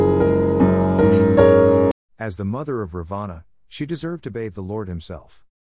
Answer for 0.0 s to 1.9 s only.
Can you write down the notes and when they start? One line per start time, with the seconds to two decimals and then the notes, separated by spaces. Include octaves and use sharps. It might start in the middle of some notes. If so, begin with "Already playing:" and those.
Already playing: F#1 F3 G#4 A#4
0.20 G#3 A#4
0.60 F#2
0.99 G#2 A#4
1.37 G#3 A#4 C#5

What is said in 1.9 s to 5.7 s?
As the mother of Ravana, she deserved to bathe the Lord himself.